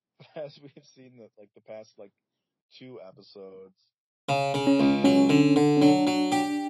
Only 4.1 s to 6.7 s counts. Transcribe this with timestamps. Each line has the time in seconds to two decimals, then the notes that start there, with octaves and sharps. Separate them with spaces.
4.29 C#3
4.54 C#3
4.67 C#4
4.80 C#2
5.04 F#3 C#4
5.29 D3
5.56 D3
5.77 C#4
5.81 F#3 D4
6.07 F#3
6.32 G4